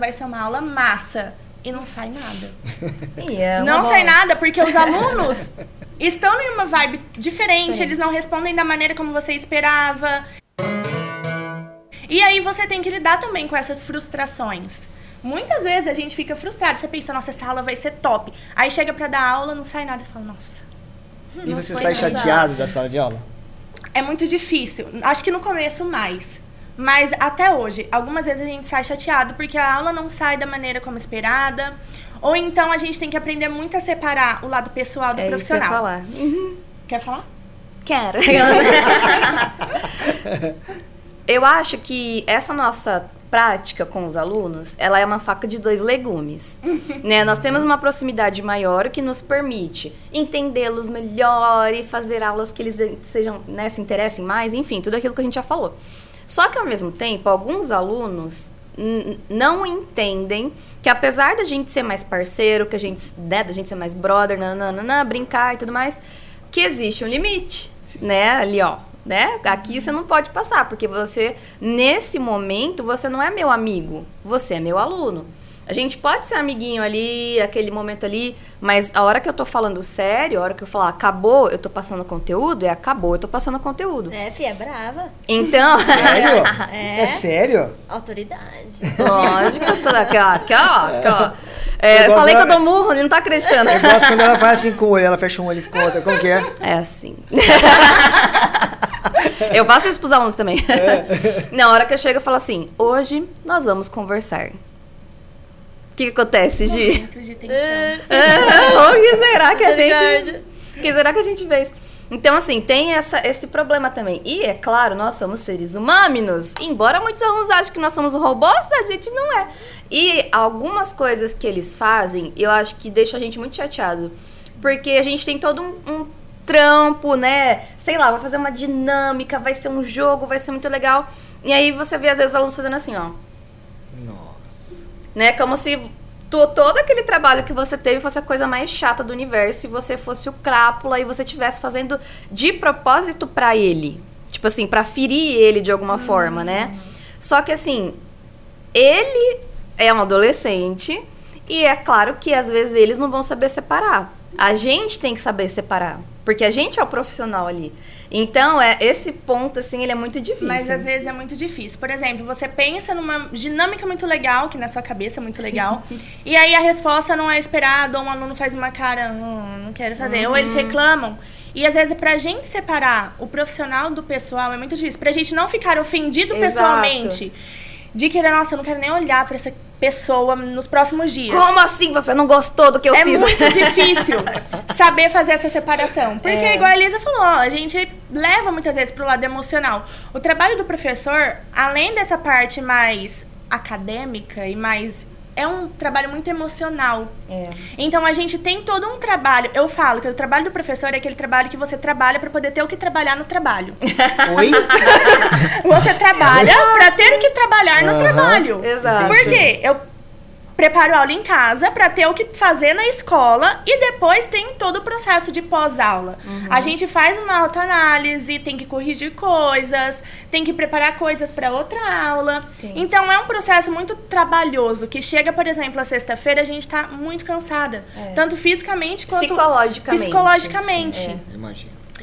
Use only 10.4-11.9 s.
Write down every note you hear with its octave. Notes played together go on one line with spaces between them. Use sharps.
F#3
G#3
D3
E3
E3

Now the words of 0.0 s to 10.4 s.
vai ser uma aula massa e não sai nada. E é não sai nada porque os alunos estão em uma vibe diferente, Diferente. eles não respondem da maneira como você esperava.